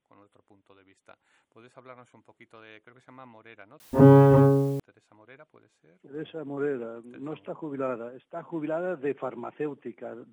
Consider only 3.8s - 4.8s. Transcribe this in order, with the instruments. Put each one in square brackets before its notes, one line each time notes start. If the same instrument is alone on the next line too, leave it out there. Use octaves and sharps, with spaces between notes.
[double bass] C#3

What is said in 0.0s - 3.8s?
con otro punto de vista. ¿Puedes hablarnos un poquito de, creo que se llama Morera, ¿no?